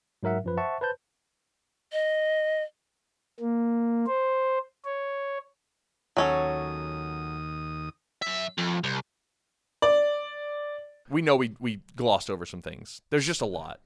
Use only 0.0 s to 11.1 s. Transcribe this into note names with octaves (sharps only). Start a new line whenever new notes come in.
G#2 F#3 A#4 E5 F#5
F#2 F3 B4
C5 E5 F#5 A5 C#6
B4 C5 A5 G6
D#5
A#3
C5
C#5
D#2 F#3 C#4 A4 D#6
F#2 E5
F2
C2
D5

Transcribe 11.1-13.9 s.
we know we we glossed over some things. There's just a lot.